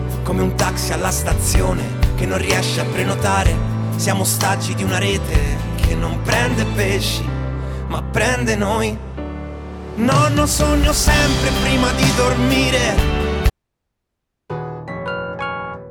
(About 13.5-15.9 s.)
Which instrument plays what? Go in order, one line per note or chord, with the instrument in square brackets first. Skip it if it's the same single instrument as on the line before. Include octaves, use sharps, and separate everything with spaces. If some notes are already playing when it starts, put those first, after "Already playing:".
[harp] D#1 [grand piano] F#4 G#4 B4
[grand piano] F1 B6 [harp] C#5
[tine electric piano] B4 F6
[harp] B4 [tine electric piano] G#5 C#6 F6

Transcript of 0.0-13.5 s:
come un taxi alla stazione che non riesce a prenotare. Siamo ostaggi di una rete che non prende pesci, ma prende noi. Nonno sogno sempre prima di dormire,